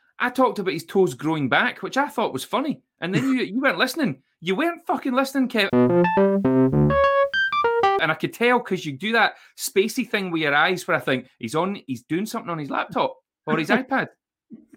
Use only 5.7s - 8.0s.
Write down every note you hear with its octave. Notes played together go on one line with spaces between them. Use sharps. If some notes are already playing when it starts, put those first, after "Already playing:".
B2
F3
A5
G3
C3
D2
C#5
C#5
G6
D6
A#4
G4